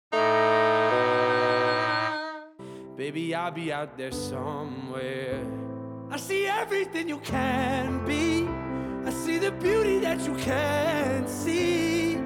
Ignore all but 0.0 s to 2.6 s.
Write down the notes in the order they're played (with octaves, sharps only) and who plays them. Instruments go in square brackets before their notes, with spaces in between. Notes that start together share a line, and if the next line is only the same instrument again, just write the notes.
[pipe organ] A2 [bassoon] A3 [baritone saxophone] D#4
[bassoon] B2